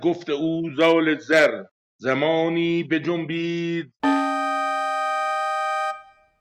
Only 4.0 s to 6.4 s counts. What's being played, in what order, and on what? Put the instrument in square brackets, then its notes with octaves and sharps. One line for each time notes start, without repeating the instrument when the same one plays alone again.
[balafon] C#4 [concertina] D#5 G5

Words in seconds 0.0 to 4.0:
گفت او زال زر. زمانی به جنبید